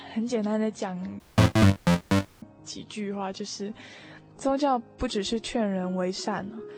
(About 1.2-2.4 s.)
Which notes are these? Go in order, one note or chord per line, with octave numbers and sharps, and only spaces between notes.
F2 A2
A2
G2
F2
G2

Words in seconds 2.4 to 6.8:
几句话，就是。宗教不只是劝人为善，